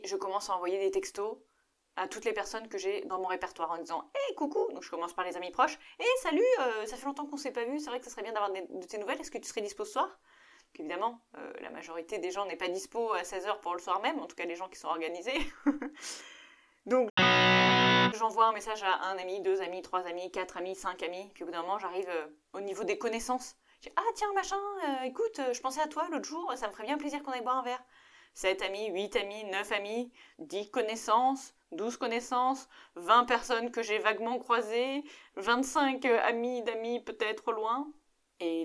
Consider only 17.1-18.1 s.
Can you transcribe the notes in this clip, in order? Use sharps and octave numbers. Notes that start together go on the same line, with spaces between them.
F#3 B3